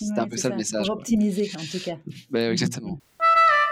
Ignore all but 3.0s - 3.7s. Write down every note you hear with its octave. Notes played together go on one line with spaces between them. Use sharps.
E5
E5
D5